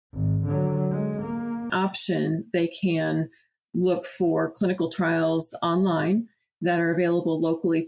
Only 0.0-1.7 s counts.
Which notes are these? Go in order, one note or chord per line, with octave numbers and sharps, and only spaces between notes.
G#1
D3 F#3
G#3
A#3